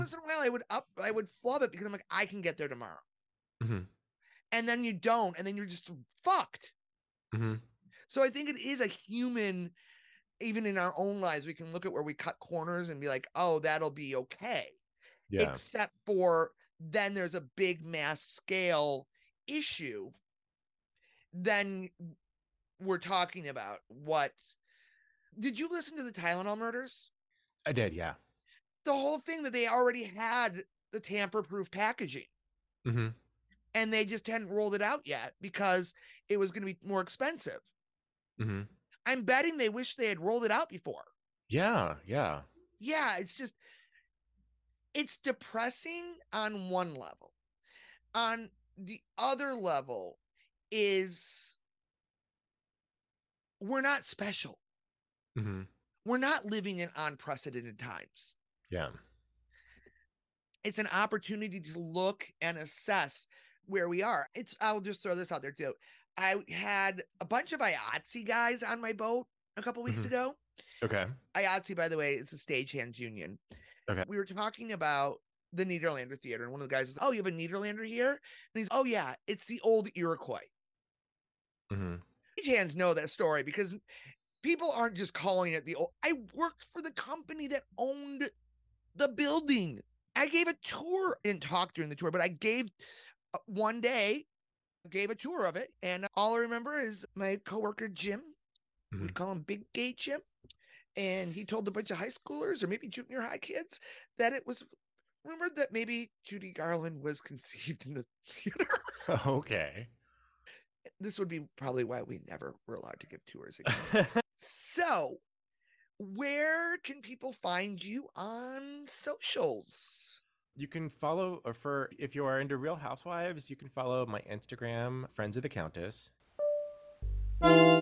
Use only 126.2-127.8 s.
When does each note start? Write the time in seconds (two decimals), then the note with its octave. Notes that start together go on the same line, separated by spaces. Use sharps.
126.39 D5
127.02 G1
127.44 E3 D#4 F4 G4 F5